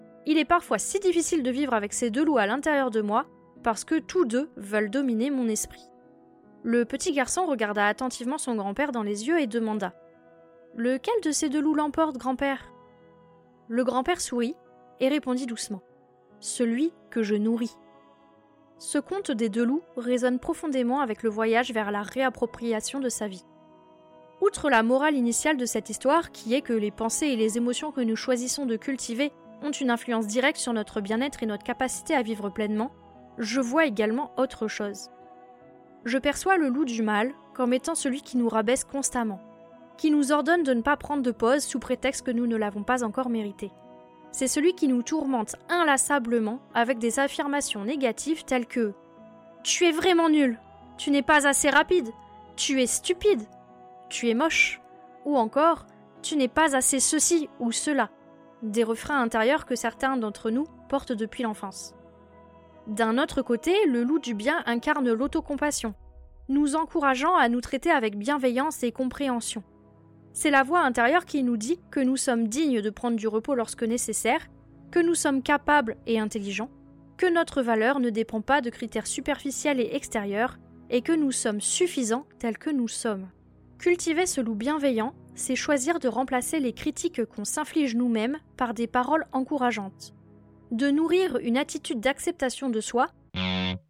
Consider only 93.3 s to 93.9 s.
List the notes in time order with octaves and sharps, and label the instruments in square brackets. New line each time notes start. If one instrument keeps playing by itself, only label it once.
[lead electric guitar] F#2